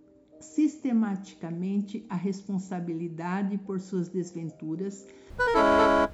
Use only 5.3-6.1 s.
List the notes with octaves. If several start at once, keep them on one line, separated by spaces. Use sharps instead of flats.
B4
A#4
G#3 C#4 E4 A4
A4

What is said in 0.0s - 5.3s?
sistematicamente a responsabilidade por suas desventuras,